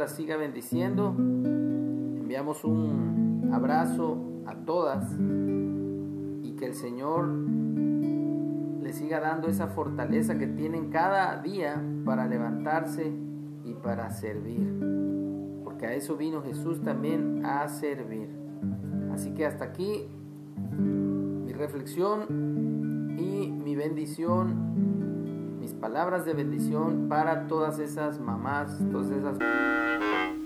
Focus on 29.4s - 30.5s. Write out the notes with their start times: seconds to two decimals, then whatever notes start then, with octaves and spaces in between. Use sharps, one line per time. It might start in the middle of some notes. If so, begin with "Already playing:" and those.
Already playing: A#2 C4 D#4 F4
29.49 C#4
29.66 D#4
30.00 G#2
30.12 F#2